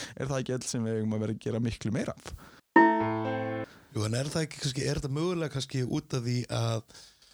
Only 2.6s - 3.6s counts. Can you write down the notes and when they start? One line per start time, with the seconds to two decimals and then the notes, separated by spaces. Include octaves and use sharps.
2.76 A3 E4
3.00 A2
3.25 C4